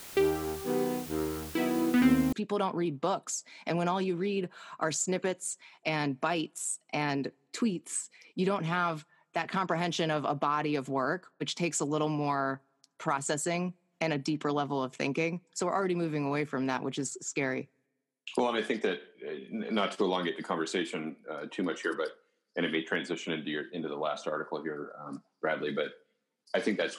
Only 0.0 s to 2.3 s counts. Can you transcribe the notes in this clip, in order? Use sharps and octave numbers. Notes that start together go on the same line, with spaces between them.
D#2 G4
D#3 F#3 B3
D#2
D#3 F#3 B3 E4
B3
D#2 C4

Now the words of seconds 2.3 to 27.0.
people don't read books. And when all you read are snippets and bites and tweets, you don't have that comprehension of a body of work, which takes a little more processing and a deeper level of thinking. So we're already moving away from that, which is scary. Well, and I think that uh, not to elongate the conversation uh, too much here, but and it may transition into your into the last article here, um, Bradley. But I think that's